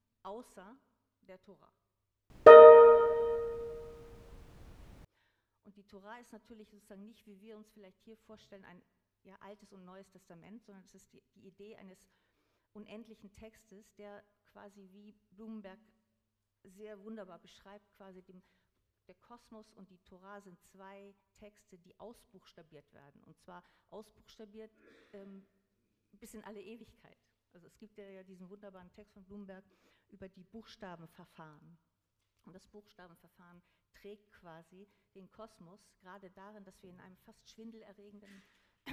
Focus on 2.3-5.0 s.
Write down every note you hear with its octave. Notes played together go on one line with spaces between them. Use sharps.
A#4 D#5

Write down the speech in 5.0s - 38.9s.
Und die Tora ist natürlich sozusagen nicht, wie wir uns vielleicht hier vorstellen, ein ja, altes und neues Testament, sondern es ist die, die Idee eines unendlichen Textes, der quasi wie Blumenberg sehr wunderbar beschreibt, quasi dem, der Kosmos und die Tora sind zwei Texte, die ausbuchstabiert werden. Und zwar ausbuchstabiert ähm, bis in alle Ewigkeit. Also es gibt ja diesen wunderbaren Text von Bloomberg über die Buchstabenverfahren. Und das Buchstabenverfahren trägt quasi den Kosmos gerade darin, dass wir in einem fast schwindelerregenden,